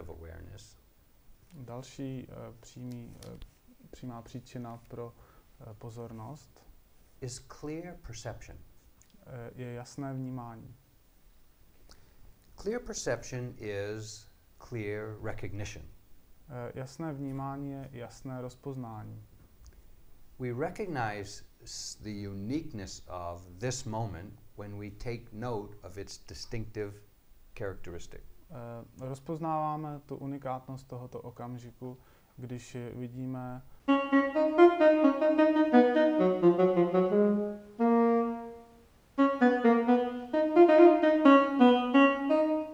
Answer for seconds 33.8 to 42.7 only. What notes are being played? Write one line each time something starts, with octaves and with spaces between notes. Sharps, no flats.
C#4
C#4
D#4
F4
D#4
C#4
D#4
D#4
D#4
B3
D#4
F#3
F3
F#3
F3
F#3
G#3
A#3
C#4
B3
A#3
B3
D#4
F4
D#4
F4
D#4
C#4
B3
C#4
D#4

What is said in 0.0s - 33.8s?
of awareness Další uh, přímý, uh, přímá příčina pro uh, pozornost is clear perception. je jasné vnímání. Clear perception is clear recognition. Jasné vnímání je jasné rozpoznání. We recognize the uniqueness of this moment when we take note of its distinctive characteristic. Uh, rozpoznáváme tu unikátnost tohoto okamžiku, když vidíme